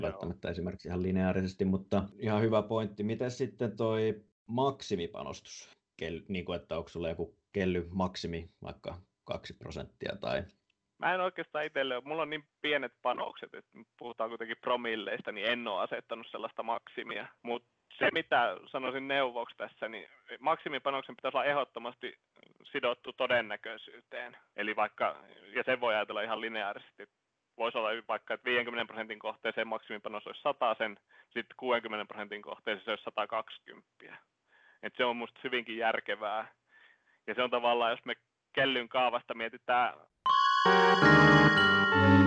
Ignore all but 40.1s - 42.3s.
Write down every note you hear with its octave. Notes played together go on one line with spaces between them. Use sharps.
C6 C#6 F#6 G#6
F#3 G4 A#4
D#2 D3 G#3 F6 A#6
G2 F6 F#7
G2 C#4 A4